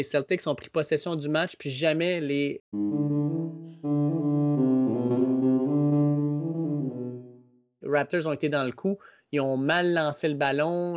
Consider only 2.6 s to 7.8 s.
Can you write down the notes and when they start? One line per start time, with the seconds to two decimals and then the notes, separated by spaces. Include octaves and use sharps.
2.73 G#2
2.91 D3
3.10 D3
3.29 E3
3.84 D3
4.09 E3
4.20 D3
4.56 C3
4.87 A2
4.94 B2
5.10 B2
5.18 C3
5.42 C3
5.59 C3
5.66 D3
5.91 D3
6.16 D3
6.40 E3
6.54 E3
6.65 D3
6.80 C3
6.89 B2